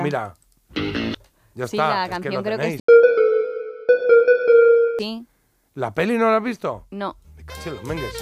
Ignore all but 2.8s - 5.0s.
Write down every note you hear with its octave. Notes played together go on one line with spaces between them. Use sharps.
A#4
B4
A4
B4
A#4
B4
A#4